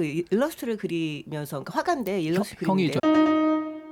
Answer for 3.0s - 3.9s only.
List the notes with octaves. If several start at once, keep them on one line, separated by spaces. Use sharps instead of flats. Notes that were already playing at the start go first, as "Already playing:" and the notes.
D#4
D#4
D#4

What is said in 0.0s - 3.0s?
일러스트를 그리면서 그러니까 화가인데 일러스트 형, 형이죠,